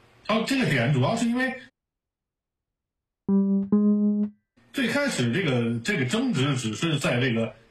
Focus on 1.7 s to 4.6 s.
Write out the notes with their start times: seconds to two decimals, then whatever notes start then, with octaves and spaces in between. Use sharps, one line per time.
3.29 G3
3.72 G#3